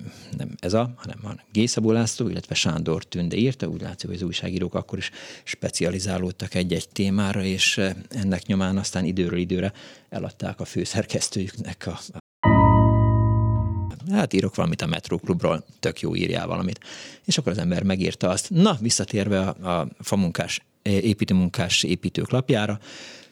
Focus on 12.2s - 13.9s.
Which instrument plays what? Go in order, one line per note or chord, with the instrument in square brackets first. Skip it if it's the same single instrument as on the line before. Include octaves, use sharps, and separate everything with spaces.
[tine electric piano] B1 F#2 A2 D#5 A#5 B5